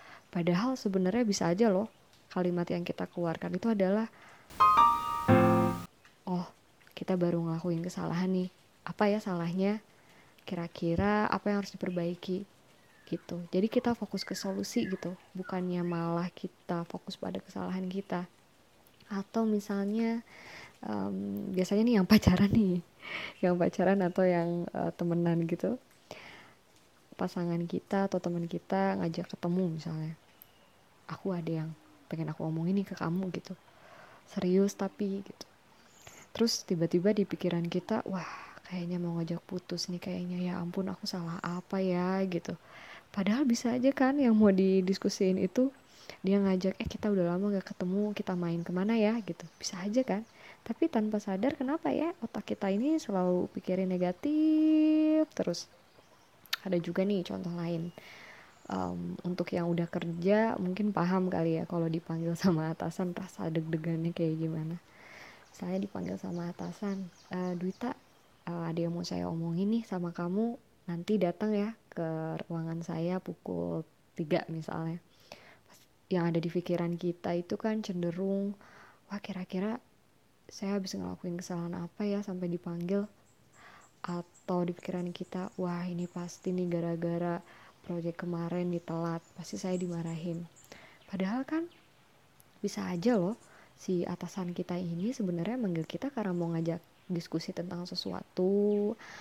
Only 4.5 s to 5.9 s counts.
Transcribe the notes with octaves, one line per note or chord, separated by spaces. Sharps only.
C6 D#6
A#5 D6
A2 F3 C4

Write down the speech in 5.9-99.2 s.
oh kita baru ngelakuin kesalahan nih, apa ya salahnya? Kira-kira apa yang harus diperbaiki gitu. Jadi kita fokus ke solusi gitu. Bukannya malah kita fokus pada kesalahan kita. Atau misalnya um, biasanya nih yang pacaran nih yang pacaran atau yang uh, temenan gitu. Pasangan kita atau teman kita ngajak ketemu misalnya. Aku ada yang pengen aku omongin nih ke kamu gitu. Serius tapi gitu. Terus tiba-tiba di pikiran kita wah kayaknya mau ngajak putus nih kayaknya. Ya ampun aku salah apa ya gitu. Padahal bisa aja kan yang mau didiskusiin itu dia ngajak eh kita udah lama gak ketemu kita main ke mana ya? Gitu. Bisa aja kan. Tapi tanpa sadar kenapa ya otak kita ini selalu pikirin negatif terus. Ada juga nih contoh lain. Um, untuk yang udah kerja mungkin paham kali ya kalau dipanggil sama atasan rasa deg-degannya kayak gimana. Saya dipanggil sama atasan e, Duita uh, ada yang mau saya omongin nih sama kamu nanti datang ya ke ruangan saya pukul 3 misalnya. Yang ada di pikiran kita itu kan cenderung wah kira-kira saya habis ngelakuin kesalahan apa ya sampai dipanggil? Atau di pikiran kita wah ini pasti nih gara-gara proyek kemarin ditelat pasti saya dimarahin. Padahal kan bisa aja loh si atasan kita ini sebenarnya manggil kita karena mau ngajak diskusi tentang sesuatu